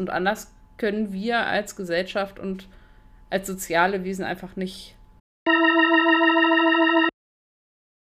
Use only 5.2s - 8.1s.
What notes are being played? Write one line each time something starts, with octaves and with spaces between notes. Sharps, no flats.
E4 A#5